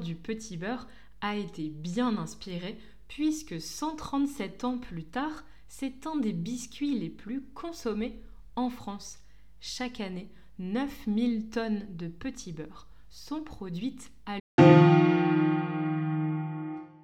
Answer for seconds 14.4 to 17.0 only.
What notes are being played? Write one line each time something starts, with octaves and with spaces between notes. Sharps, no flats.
D#3 F3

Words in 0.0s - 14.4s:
du petit beurre a été bien inspiré puisque 137 ans plus tard, c'est un des biscuits les plus consommés en France. Chaque année, 9000 tonnes de petit beurre sont produites à